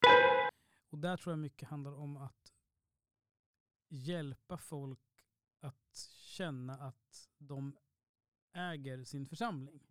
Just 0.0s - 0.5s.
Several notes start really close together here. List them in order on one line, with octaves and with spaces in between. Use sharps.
B4 G#5 C5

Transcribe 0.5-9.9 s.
och där tror jag mycket handlar om att hjälpa folk att känna att de äger sin församling.